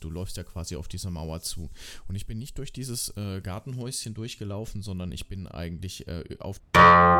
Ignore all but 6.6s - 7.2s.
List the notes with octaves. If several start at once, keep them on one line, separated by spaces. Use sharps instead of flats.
F2